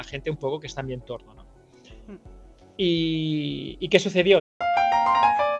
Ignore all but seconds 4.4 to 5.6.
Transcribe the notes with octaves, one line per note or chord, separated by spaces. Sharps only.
F5
G5
A#5
C6
A#5
G#5
D5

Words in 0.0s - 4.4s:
gente un poco que está en mi entorno, ¿no? Y, ¿y qué sucedió?